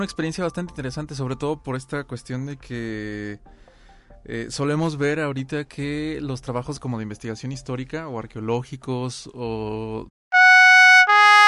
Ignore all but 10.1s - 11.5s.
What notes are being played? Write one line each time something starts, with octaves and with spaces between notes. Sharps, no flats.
F#5
G#4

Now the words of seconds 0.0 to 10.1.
una experiencia bastante interesante, sobre todo por esta cuestión de que eh, solemos ver ahorita que los trabajos como de investigación histórica o arqueológicos o